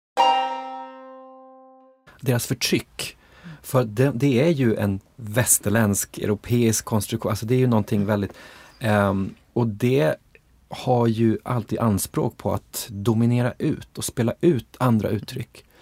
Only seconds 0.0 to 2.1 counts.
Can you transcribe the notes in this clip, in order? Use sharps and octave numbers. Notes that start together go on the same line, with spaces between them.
C4 G5 A#5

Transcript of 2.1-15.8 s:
deras förtryck. För det, det, är ju en västerländsk, europeisk konstruktion, alltså det är ju någonting väldigt... Um, och det har ju alltid anspråk på att dominera ut och spela ut andra uttryck.